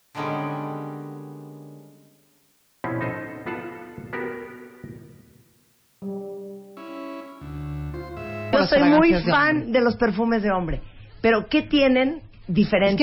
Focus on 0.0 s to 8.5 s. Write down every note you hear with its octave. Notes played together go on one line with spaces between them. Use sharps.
D3 D#3 G3 G#3 B3 C#4
B2 F3 C4 C#4 E4
D#4 A4 C5 D#5
B3 F4 A4 F#5 A5
B3 F#4 G4 A4 A#4
G3
C#4 E4
D2
F4 C5
G#2 E5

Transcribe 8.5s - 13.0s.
yo las soy muy de fan hombre. de los perfumes de hombre. Pero, ¿qué tienen diferente,